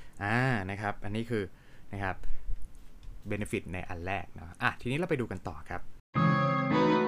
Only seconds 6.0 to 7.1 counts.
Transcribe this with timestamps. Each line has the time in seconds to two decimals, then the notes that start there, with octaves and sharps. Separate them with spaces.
6.15 C#3 E3 G#3 C4 C#5 D#6
6.71 A3 D#4 F#4 B4